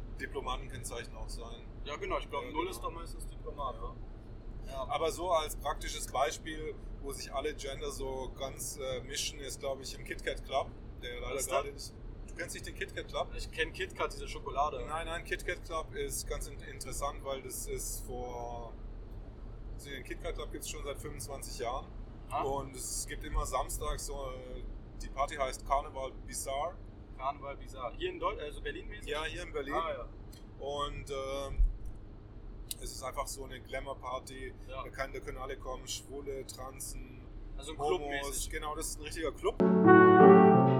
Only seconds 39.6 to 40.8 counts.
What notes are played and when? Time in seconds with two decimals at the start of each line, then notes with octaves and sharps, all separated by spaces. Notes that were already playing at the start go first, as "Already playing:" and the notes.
Already playing: F#3 A3 C#4
39.84 A2 F#4
40.19 F#3 A3 C#4 G4
40.54 C3